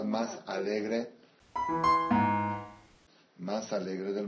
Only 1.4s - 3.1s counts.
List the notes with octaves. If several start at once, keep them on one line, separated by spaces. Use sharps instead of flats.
B5
E3
C6
G#2